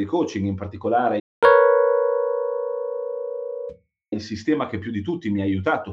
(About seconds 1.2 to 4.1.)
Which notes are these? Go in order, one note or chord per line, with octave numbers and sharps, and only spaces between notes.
A#4 B4 C#5